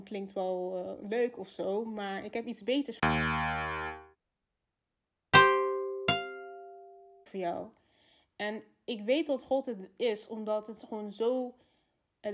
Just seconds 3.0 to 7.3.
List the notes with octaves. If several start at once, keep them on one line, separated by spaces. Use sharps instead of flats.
D#2
G4 C5
F5